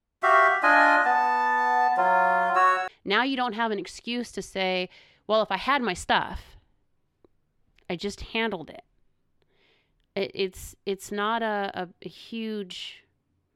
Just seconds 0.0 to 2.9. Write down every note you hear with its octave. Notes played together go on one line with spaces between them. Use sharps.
F#4 G4 E5 F5
D4 F4 D#5 G#5
B3 A5
F#3 F4
F#4 C#5 E6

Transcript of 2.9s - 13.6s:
now you don't have an excuse to say, well, if I had my stuff, I just handled it. it it's it's not a, a, a huge